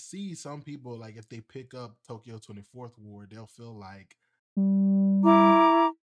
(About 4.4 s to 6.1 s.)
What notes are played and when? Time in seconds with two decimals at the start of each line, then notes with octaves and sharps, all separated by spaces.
4.57 G3
5.23 E4 A#5 D6